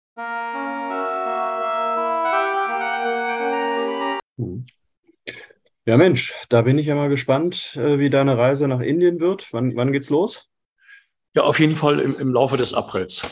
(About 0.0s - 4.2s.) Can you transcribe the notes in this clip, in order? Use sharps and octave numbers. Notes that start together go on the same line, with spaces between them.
A#3 A#4
C#4
F#4 E5
A#3
A#3
E4
F#5
G4 G5
G5
A#3
F#5
G5
A#3 F#5
G5
F#5
C#4 G5
A#5
G4
B5
A#5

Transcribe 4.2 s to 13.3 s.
Mhm. Ja, Mensch, da bin ich ja mal gespannt, wie deine Reise nach Indien wird. Wann, wann geht's los? Ja, auf jeden Fall im, im Laufe des Aprils.